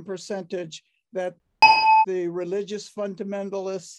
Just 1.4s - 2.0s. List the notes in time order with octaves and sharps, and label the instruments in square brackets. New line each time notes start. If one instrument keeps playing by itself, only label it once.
[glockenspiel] A5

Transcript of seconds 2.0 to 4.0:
the religious fundamentalists,